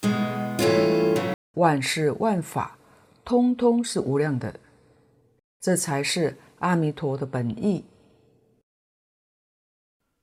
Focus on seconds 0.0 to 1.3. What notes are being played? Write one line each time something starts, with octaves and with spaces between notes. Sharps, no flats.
E2 B2 G#3 B3
G2 E3 A3 C#4 F4
C#3 F#3 A3